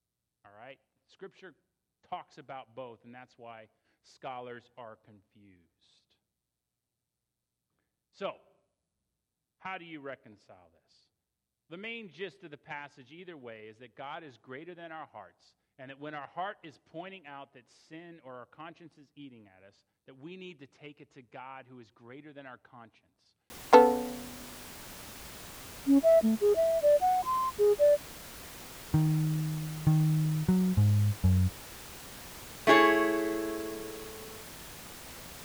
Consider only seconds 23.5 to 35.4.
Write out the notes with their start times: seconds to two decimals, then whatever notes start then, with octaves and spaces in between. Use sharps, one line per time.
23.73 C#3 B3 A4
25.87 C#4
26.03 E5
26.23 A3
26.41 G#4
26.56 E5
26.82 D5
27.01 F#5
27.25 C6
27.58 G#4
27.79 D5
28.94 D#3
29.87 D#3
30.49 F#3
30.77 G#2
31.24 F#2
32.67 A3 E4 G#4 C#5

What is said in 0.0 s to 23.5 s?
All right? Scripture talks about both, and that's why scholars are confused. So, how do you reconcile this? The main gist of the passage, either way, is that God is greater than our hearts, and that when our heart is pointing out that sin or our conscience is eating at us, that we need to take it to God who is greater than our conscience.